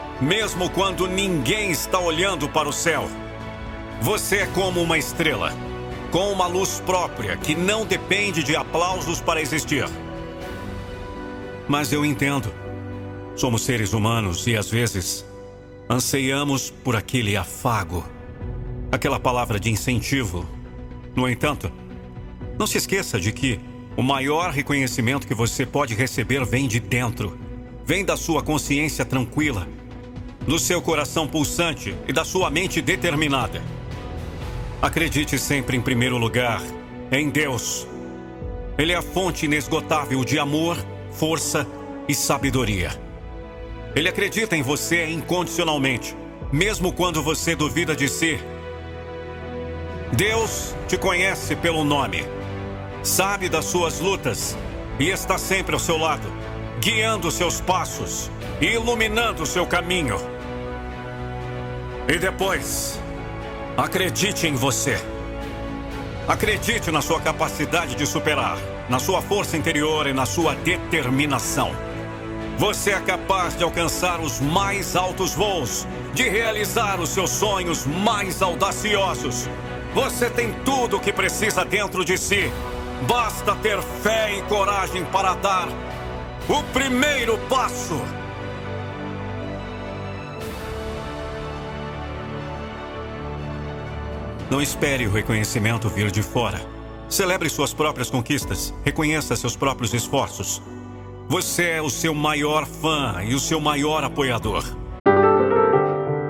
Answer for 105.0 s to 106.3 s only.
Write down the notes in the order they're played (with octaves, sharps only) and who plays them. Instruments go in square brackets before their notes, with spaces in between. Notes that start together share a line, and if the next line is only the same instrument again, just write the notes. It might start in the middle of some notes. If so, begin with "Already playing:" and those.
[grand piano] G2 G4
G4
A4
C4
A#4
A4
D3 G4
D3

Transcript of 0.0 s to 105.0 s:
mesmo quando ninguém está olhando para o céu. Você é como uma estrela, com uma luz própria que não depende de aplausos para existir. Mas eu entendo. Somos seres humanos e às vezes Anseiamos por aquele afago, aquela palavra de incentivo. No entanto, não se esqueça de que o maior reconhecimento que você pode receber vem de dentro, vem da sua consciência tranquila, do seu coração pulsante e da sua mente determinada. Acredite sempre em primeiro lugar em Deus. Ele é a fonte inesgotável de amor, força e sabedoria. Ele acredita em você incondicionalmente, mesmo quando você duvida de si. Deus te conhece pelo nome, sabe das suas lutas e está sempre ao seu lado, guiando seus passos e iluminando seu caminho. E depois, acredite em você. Acredite na sua capacidade de superar, na sua força interior e na sua determinação. Você é capaz de alcançar os mais altos voos, de realizar os seus sonhos mais audaciosos. Você tem tudo o que precisa dentro de si Basta ter fé e coragem para dar o primeiro passo. Não espere o reconhecimento vir de fora. Celebre suas próprias conquistas. Reconheça seus próprios esforços. Você é o seu maior fã e o seu maior apoiador.